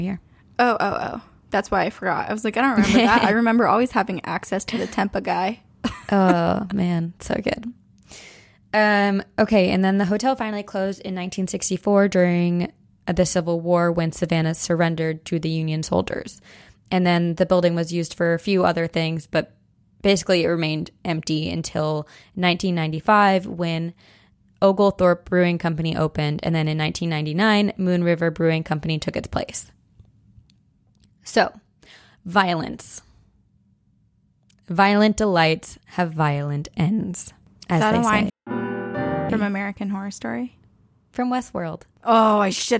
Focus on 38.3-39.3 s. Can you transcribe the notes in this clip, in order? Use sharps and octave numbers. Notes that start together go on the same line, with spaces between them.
A#2 G3 B3
F2 C3 D#3 D5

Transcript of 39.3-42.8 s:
from American Horror Story? From Westworld. Oh, I should